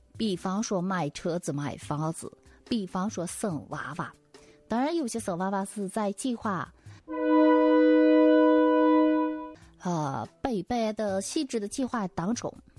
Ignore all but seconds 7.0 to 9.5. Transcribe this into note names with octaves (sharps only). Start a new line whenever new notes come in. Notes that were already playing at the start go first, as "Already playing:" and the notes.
D#4 B4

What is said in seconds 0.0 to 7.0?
比方说买车子、买房子，比方说生娃娃。当然，有些生娃娃是在计划，